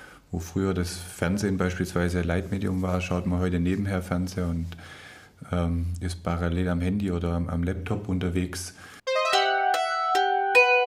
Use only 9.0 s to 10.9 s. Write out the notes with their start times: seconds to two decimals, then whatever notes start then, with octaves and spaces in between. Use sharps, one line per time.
9.07 C5
9.15 D#5
9.25 E5
9.32 G4 F#5
9.74 E5
10.15 G4
10.55 B4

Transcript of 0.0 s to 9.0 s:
Wo früher das Fernsehen beispielsweise Leitmedium war, schaut man heute nebenher Fernseher und ähm, ist parallel am Handy oder am, am, Laptop unterwegs.